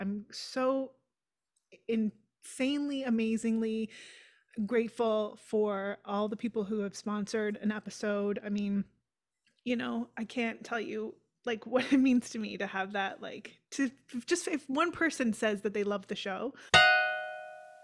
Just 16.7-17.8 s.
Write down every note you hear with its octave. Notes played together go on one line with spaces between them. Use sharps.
D#5 F5 F#5